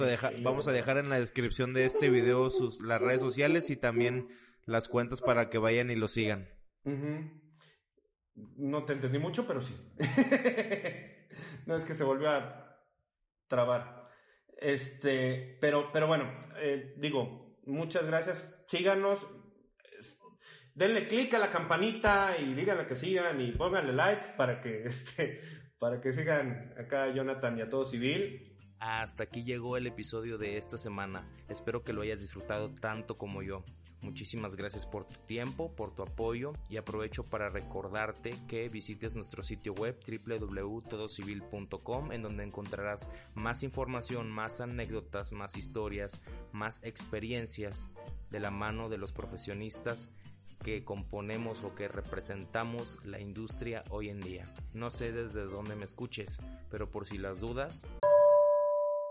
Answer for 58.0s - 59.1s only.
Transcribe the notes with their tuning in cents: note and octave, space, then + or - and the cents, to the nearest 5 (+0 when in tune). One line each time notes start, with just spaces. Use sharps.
D5 +0 B5 +0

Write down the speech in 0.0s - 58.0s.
a dejar, vamos a dejar en la descripción de este video sus, las redes sociales y también las cuentas para que vayan y lo sigan. No te entendí mucho, pero sí. no es que se volvió a trabar. Este, pero, pero bueno, eh, digo, muchas gracias. Síganos. Denle click a la campanita y díganle que sigan y pónganle like para que este, para que sigan acá a Jonathan y a todo civil. Hasta aquí llegó el episodio de esta semana. Espero que lo hayas disfrutado tanto como yo. Muchísimas gracias por tu tiempo, por tu apoyo y aprovecho para recordarte que visites nuestro sitio web www.todocivil.com en donde encontrarás más información, más anécdotas, más historias, más experiencias de la mano de los profesionistas que componemos o que representamos la industria hoy en día. No sé desde dónde me escuches, pero por si las dudas,